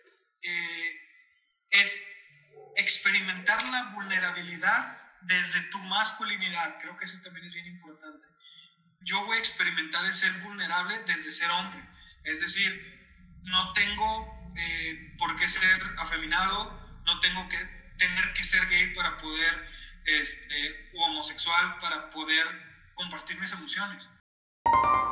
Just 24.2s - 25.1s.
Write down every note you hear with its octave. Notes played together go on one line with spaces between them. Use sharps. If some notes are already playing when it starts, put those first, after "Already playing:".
A#5
C6
D6
C6